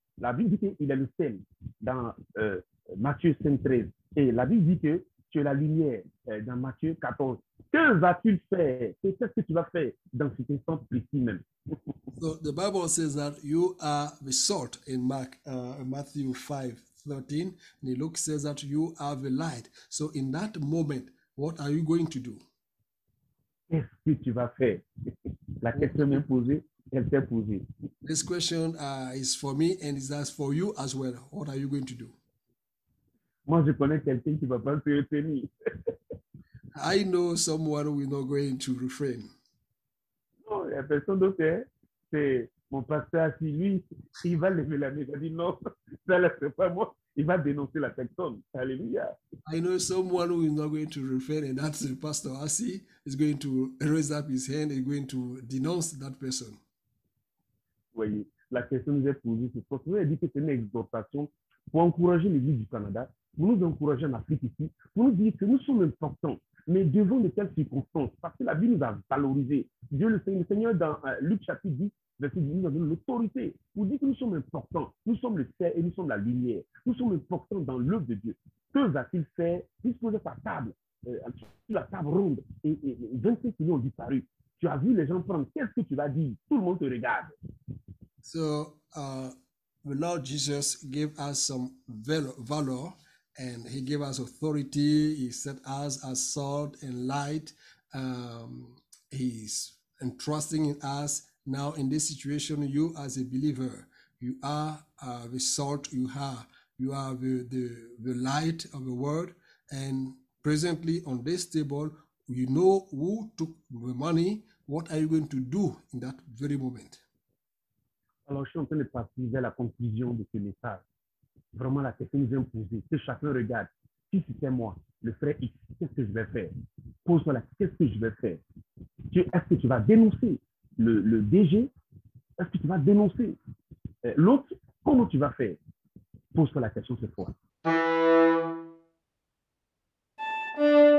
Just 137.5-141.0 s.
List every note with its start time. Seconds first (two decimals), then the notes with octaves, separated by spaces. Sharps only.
137.65 E3
140.20 A5
140.57 D4